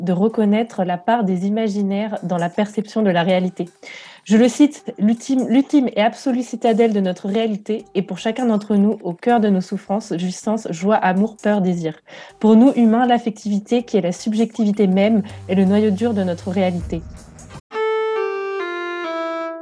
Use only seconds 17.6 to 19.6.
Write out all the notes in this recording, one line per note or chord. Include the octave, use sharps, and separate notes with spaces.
A4
G4
F4
E4